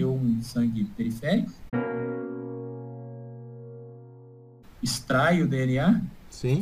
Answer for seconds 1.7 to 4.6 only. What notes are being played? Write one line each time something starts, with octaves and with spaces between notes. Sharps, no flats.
B2 A#3 C#4